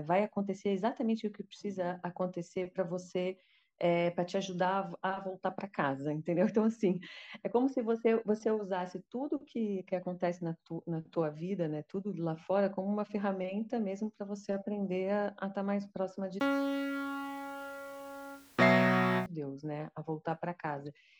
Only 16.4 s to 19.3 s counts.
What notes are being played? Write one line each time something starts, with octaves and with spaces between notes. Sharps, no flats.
C#4
B2 F#3 E5 C7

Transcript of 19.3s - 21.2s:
Deus, né? A voltar para casa.